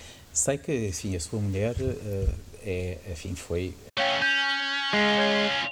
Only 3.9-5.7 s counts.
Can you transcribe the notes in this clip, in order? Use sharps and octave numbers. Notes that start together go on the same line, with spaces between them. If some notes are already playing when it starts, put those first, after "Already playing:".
A3 C#4 C#5 F5 G5
C#4 G6
G#3 C#4 F4
C#5 G#6 G7